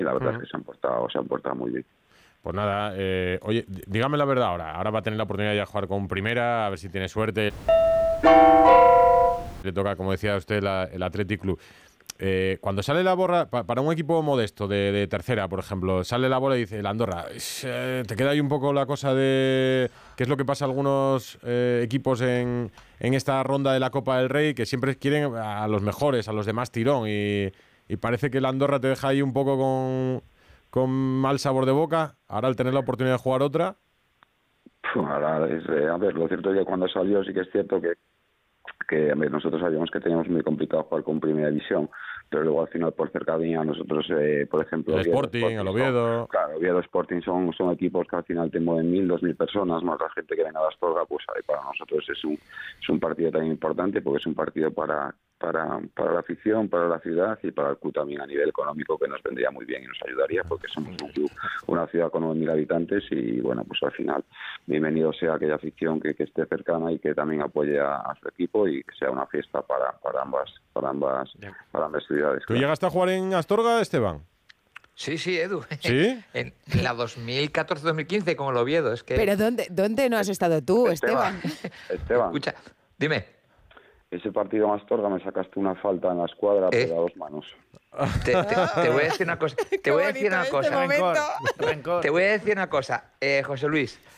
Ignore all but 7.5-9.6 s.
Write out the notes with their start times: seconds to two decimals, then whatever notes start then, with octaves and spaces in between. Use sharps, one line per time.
7.69 E5
8.23 D#4 E4 B4 E5 G5 C#6
8.65 B4 C5 F5 B5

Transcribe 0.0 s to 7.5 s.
La verdad es que se han portado, se han portado muy bien. Pues nada, eh, oye, dígame la verdad ahora. Ahora va a tener la oportunidad de jugar con primera, a ver si tiene suerte.